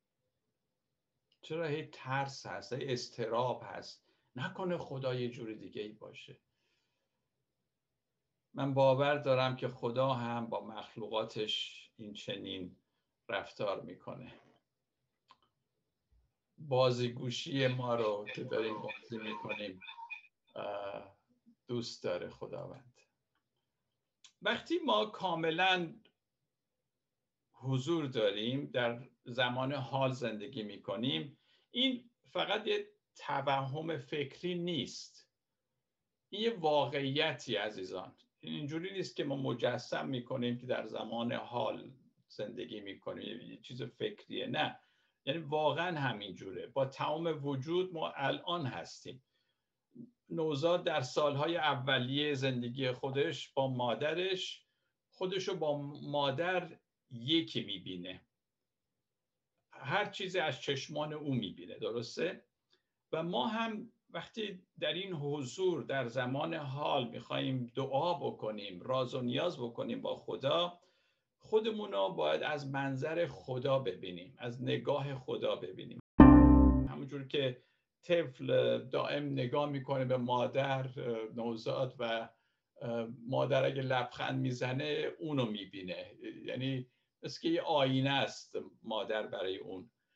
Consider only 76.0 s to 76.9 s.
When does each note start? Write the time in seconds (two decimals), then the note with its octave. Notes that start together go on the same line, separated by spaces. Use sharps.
76.20 C2 C4 D4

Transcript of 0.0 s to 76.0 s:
چرا هی ترس هست هی استراب هست؟ نکنه خدا یه جور دیگه ای باشه. من باور دارم که خدا هم با مخلوقاتش این چنین رفتار می‌کنه. بازیگوشی ما رو که داریم بازی می‌کنیم دوست داره خداوند. وقتی ما کاملا حضور داریم در زمان حال زندگی می‌کنیم این فقط یه توهم فکری نیست. این یه واقعیتی عزیزان. اینجوری نیست که ما مجسم می‌کنیم که در زمان حال زندگی می‌کنیم. یه چیز فکریه نه. یعنی واقعا همینجوره با تمام وجود ما الان هستیم. نوزاد در سالهای اولیه زندگی خودش با مادرش خودش رو با مادر یکی می‌بینه. هر چیزی از چشمان او می‌بینه درسته؟ و ما هم وقتی در این حضور در زمان حال میخواییم دعا بکنیم راز و نیاز بکنیم با خدا خودمون رو باید از منظر خدا ببینیم از نگاه خدا ببینیم.